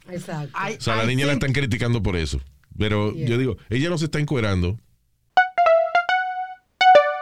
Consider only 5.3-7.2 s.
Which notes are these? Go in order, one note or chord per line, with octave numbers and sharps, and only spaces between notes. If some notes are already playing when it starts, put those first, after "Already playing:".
F#5
F5
E5
F5
F#5
F#5
D5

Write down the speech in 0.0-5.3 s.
Exacto. I- O sea, la niña la están criticando por eso. Pero Yeah. yo digo, ella no se está encuerando.